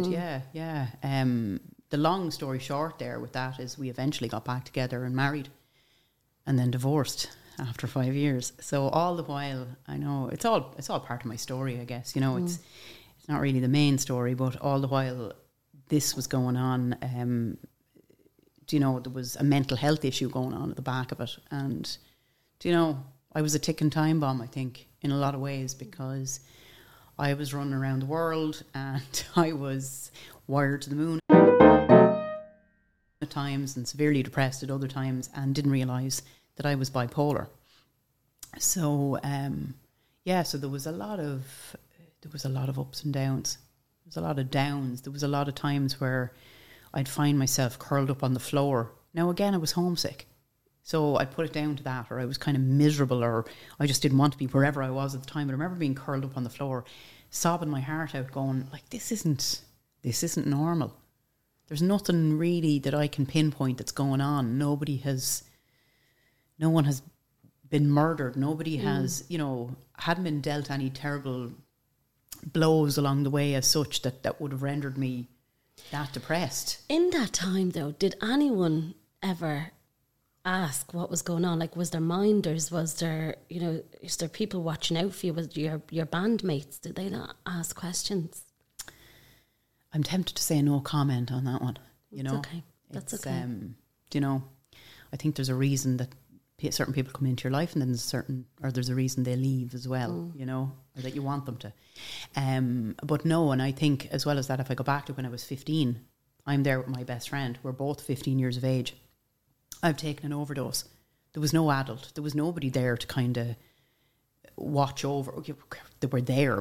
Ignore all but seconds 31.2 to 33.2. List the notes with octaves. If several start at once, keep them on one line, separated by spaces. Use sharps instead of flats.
A2 G3 B3 D#4
B4
D#2 D#3 A3 D#4 C5
C3 F#3 A3 D#5